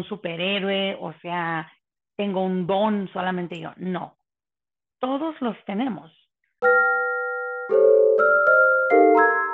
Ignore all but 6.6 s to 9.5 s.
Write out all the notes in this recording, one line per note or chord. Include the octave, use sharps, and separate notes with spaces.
B4 G5 F6 A#6
G4 A4 C5 C#5
D5 E6 F6
C5 D#5 F6
D#4 G4 A4 A#4 F5 C7
A#5 C6 E6 G#6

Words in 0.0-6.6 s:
un superhéroe o sea tengo un don solamente yo, no. Todos los tenemos,